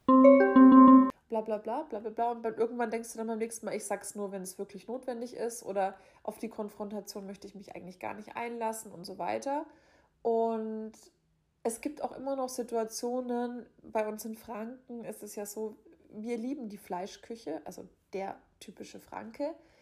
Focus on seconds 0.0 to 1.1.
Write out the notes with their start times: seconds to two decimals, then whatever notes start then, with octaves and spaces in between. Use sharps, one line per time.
0.08 C4
0.24 C#5
0.40 G4
0.56 C4
0.72 C4
0.87 C4